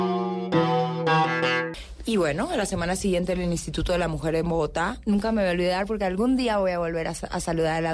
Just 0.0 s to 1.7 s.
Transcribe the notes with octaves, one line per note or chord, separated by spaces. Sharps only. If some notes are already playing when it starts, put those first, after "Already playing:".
Already playing: A#2 F#3
B2 E3
D#3
B2
B2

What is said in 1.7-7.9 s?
Y bueno, la semana siguiente en el Instituto de la Mujer en Bogotá, nunca me voy a olvidar porque algún día voy a volver a, sa- a saludar a la